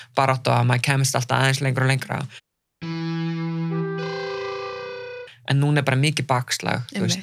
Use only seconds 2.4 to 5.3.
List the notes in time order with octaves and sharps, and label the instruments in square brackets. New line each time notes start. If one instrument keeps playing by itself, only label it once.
[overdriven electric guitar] E3
[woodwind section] G4
[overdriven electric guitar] B4 C5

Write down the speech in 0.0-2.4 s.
barátt á að maður kemist alltaf aðeins lengra og lengra.